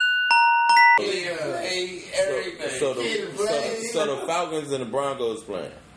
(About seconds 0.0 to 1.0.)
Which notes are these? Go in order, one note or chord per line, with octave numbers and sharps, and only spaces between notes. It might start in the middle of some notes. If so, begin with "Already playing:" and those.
Already playing: F#6 F7
A#5
A#5
B6